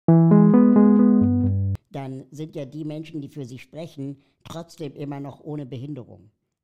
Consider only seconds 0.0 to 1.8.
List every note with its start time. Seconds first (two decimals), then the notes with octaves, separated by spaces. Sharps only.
0.08 E3
0.31 G#3
0.54 B3
0.76 G#3
0.99 B3
1.21 G2
1.44 G2